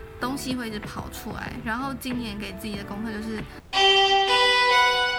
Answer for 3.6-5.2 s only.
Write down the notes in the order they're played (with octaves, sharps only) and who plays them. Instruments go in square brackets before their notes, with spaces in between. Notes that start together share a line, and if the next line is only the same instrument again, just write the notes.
[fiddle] G4
B4
F#5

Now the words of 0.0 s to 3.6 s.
东西会一直跑出来。然后今年给自己的功课就是，